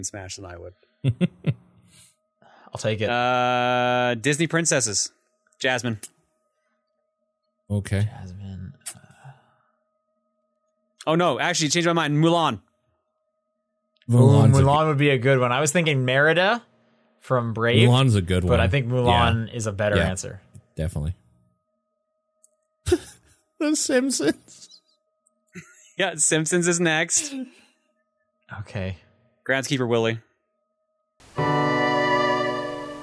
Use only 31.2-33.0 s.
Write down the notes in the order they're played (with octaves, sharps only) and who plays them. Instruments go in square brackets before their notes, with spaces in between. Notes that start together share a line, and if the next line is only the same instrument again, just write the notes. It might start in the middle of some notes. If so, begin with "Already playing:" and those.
[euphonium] B2 [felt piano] D3 [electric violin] D5 [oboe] B5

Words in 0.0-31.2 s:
in Smash than I would. I'll take it. Uh, Disney princesses, Jasmine. Okay. Jasmine. Oh no, actually, changed my mind. Mulan. Ooh, Mulan's, Mulan would be a good one. I was thinking Merida from Brave, Mulan's a good one. but I think Mulan is a better Yeah. answer. definitely. the Simpsons. Yeah, Simpsons is next. Okay. Groundskeeper Willie.